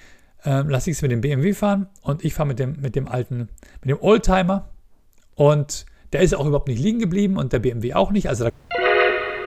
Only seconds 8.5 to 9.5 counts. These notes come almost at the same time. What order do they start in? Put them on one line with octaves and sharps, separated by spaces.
F5 B4 F#4 D#5 G#4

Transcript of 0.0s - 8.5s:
Ähm, lasse ich es mit dem BMW fahren und ich fahre mit dem, mit dem alten, mit dem Oldtimer und der ist auch überhaupt nicht liegen geblieben und der BMW auch nicht, also da